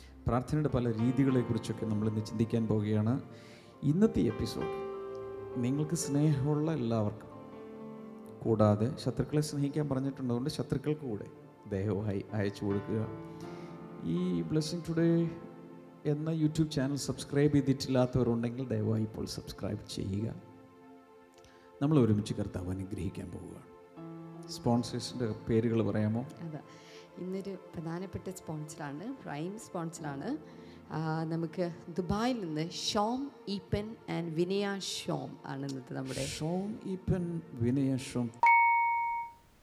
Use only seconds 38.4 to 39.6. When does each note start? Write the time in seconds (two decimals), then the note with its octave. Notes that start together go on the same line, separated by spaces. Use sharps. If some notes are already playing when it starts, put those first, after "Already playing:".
38.43 A#5 C#7